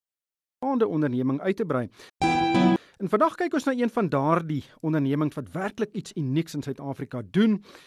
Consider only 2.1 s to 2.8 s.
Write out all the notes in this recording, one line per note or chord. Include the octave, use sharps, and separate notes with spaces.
E3 B3 E4 G5
F#3 B3 E4